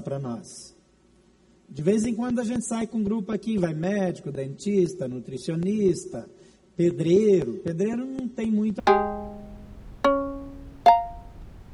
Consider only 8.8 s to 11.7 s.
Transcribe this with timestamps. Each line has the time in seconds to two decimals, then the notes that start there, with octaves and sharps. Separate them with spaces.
8.87 G#3 G4 G#4
10.04 C#4
10.86 F5 A#5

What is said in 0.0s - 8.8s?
para nós. De vez em quando a gente sai com um grupo aqui, vai médico, dentista, nutricionista, pedreiro. Pedreiro não tem muito